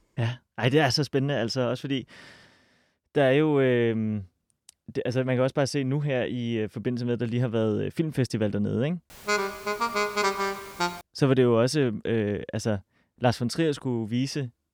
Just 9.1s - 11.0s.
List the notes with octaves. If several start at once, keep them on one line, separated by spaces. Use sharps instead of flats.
G#3
G3
G#3
A#3
G#3
G#3
G3
G3
F3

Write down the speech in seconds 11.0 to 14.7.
så var det jo også, øh, altså Lars von Trier skulle vise